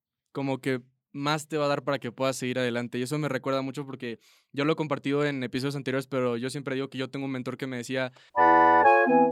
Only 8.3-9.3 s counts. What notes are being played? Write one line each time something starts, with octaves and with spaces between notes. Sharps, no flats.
E2 E4 D5 F#5 A5 B5
F4 A4 C#5 G#5
E3 B3 C4 G#5